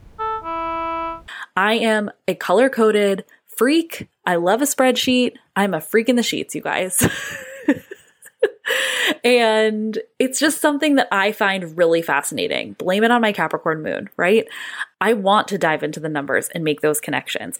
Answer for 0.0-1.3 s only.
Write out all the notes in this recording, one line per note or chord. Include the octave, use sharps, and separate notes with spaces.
A4
E4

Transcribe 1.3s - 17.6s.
I am a color coded freak. I love a spreadsheet. I'm a freak in the sheets, you guys. and it's just something that I find really fascinating. Blame it on my Capricorn moon, right? I want to dive into the numbers and make those connections.